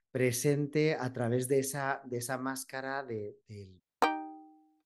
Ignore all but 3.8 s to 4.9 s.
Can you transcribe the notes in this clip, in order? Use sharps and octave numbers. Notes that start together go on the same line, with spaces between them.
D#4 G4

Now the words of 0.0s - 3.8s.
presente a través de esa, de esa máscara de,